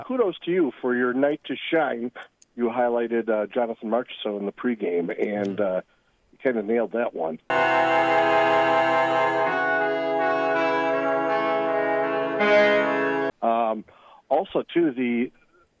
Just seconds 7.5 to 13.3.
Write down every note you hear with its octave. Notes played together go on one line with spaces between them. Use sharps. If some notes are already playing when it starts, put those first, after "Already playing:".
Already playing: C3 E3 F#4
G#4
G#4
C#3 E3 F#4
G#4
F#4
E4
C#4
A3
G#3
A3
C#3 E3 G#3
A3